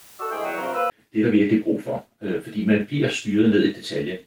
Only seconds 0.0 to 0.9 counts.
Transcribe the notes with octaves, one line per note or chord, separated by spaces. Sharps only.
F#4 A4 D5 C#6 E6
D2 G#3 E4 G#4 G5
E2 F#3
G2 C3 F3 C4 F#4 A#4
A#3 B4 E6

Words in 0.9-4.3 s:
Det er der virkelig brug for, øh, fordi man bliver styret ned i detalje.